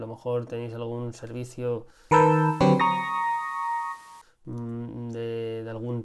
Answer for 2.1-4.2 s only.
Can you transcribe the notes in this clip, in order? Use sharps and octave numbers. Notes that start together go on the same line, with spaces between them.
D#3 A#4 B4 A5 E6 G6
D3 F#3 C4 G4 B4 C#5
A#5 C#6 D#6 A#6